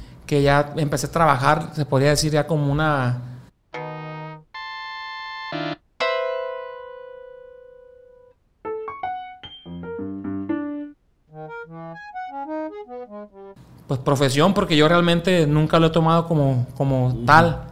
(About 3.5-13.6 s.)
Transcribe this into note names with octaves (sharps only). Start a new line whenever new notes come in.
B2 D#3 D#4
A5 C6
D#3 D4 E4 F4
B4 C5 E5 B5
A4
C#6
F#5
G7
F2
A#4
G2
G2
D4
D#3
A#4
E3
G#5
F#5
C#4
D#4
G#4
B3
G#3
G3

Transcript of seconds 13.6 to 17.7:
pues, profesión, porque yo realmente nunca lo he tomado como, como tal.